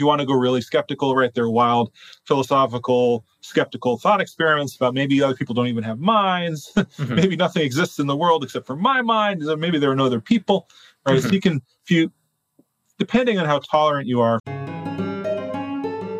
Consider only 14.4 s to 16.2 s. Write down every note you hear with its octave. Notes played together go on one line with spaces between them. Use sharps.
C#3
E3
C#4
G3
D#5
C4
C#4
A4
G3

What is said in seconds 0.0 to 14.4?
you want to go really skeptical, right, there are wild philosophical, skeptical thought experiments about maybe other people don't even have minds. Mm-hmm. maybe nothing exists in the world except for my mind. Maybe there are no other people, right? Mm-hmm. So you can, if you depending on how tolerant you are